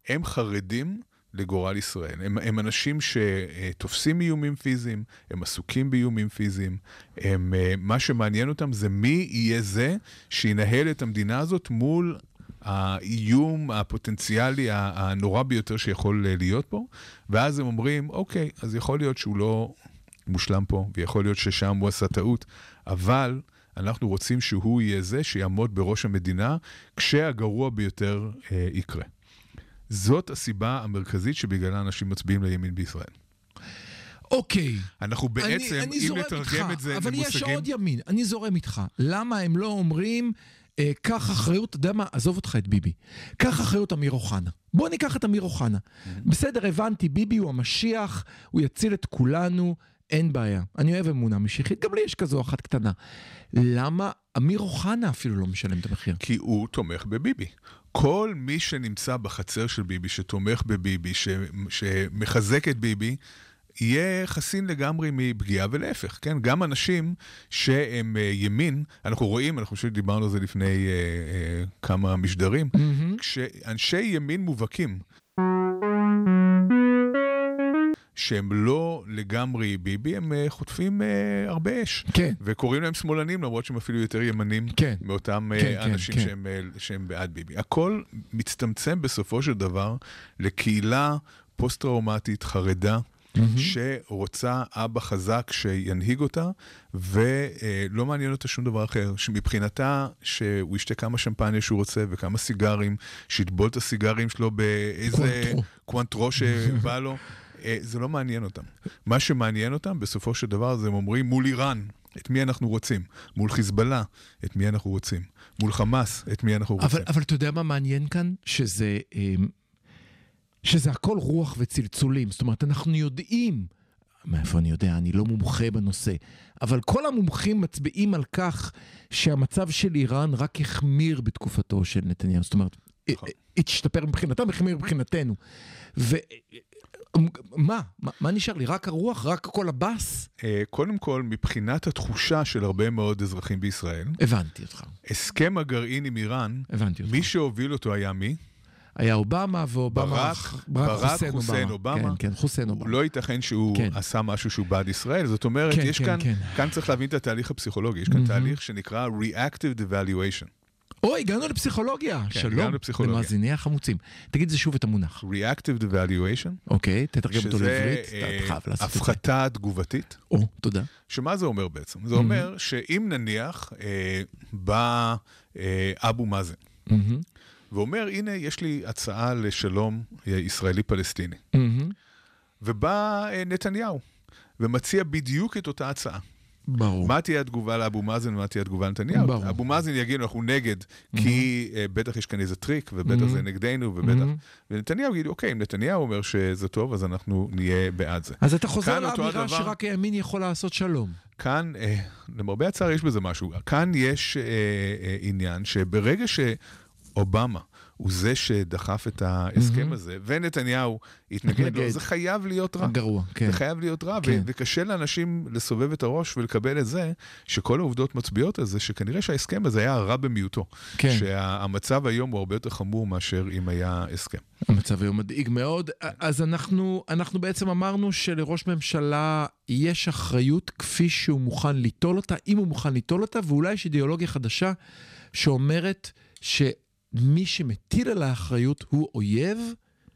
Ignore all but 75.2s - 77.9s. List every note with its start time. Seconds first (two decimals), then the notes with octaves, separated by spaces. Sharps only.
75.38 F#3
75.82 G#3
76.26 F#3
76.70 B3
77.14 C#4
77.59 C#4
77.74 D#4